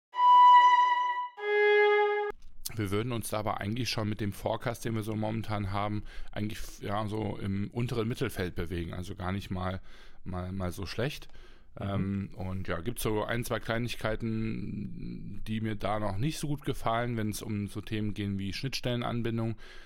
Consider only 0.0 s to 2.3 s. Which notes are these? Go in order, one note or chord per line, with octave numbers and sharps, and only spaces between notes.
B5
G#4